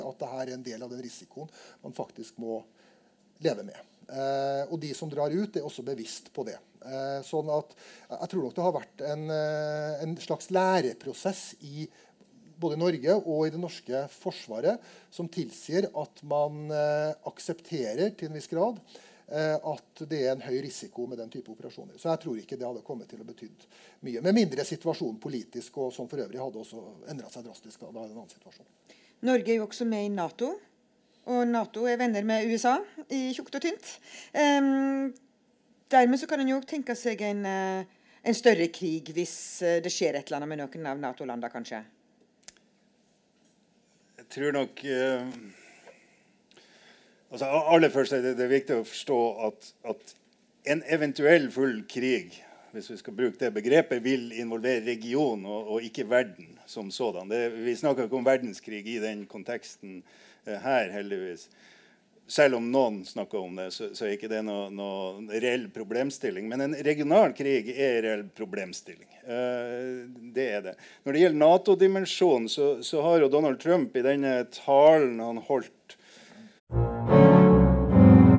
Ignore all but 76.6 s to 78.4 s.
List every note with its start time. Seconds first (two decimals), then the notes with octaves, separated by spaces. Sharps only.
76.72 A#1 A#2
77.08 D3 F3 F#3 A3 C#4
77.52 C2
77.90 E2 G#2 B2 F#3 C4